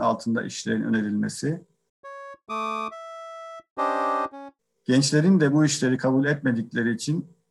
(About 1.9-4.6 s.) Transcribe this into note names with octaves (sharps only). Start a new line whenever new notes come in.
C#5
A3 D6 D#6
E5
C#4 D4 G4 C5 D#5
C#4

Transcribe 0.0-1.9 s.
altında işlerin önerilmesi,